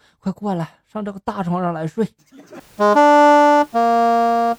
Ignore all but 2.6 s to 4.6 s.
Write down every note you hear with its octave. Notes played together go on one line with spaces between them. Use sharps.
G#3
D4
A#3